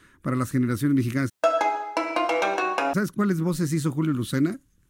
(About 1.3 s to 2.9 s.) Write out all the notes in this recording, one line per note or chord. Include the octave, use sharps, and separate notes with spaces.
E5
G#4
E4
F4
E3
G3
F#4
C#3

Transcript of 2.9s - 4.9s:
¿Sabes cuáles voces hizo Julio Lucena?